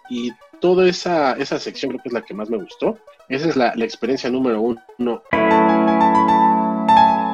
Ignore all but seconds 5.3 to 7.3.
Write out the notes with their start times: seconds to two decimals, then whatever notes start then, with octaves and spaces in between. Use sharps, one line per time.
5.33 F#3 A3 C#4 E4 B4 B5
5.51 A5
5.69 G#5
5.87 G#5
6.01 A5
6.15 B5
6.28 A5
6.89 A5
6.97 G#5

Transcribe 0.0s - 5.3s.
y toda esa, esa sección creo que es la que más me gustó. Esa es la, experiencia número uno.